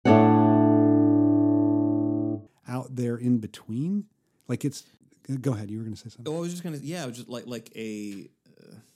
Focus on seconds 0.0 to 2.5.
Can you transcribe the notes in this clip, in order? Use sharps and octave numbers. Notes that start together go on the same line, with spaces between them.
A2 D4 A4 C#5 F#5